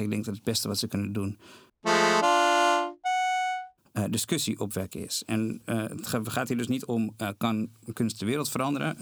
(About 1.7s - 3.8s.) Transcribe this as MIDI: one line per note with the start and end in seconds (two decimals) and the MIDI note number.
1.86 2.19 53
1.86 2.19 56
1.86 2.19 57
2.22 2.88 62
2.22 2.88 65
3.05 3.64 78